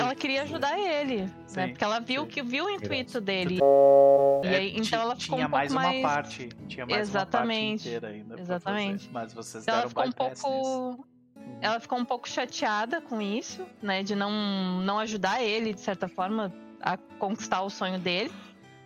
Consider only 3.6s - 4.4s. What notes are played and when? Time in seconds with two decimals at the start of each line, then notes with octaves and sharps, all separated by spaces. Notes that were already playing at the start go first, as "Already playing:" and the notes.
Already playing: C#3
4.18 C#3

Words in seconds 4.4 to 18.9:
É, e aí- então ela ficou tinha um pouco mais mais. uma parte. Tinha mais Exatamente, uma parte inteira ainda. exatamente. fazer, Mas vocês Então ela deram ficou um bypass nisso. pouco. Ela ficou um pouco chateada com isso, né? De não, não ajudar ele, de certa forma, a conquistar o sonho dele.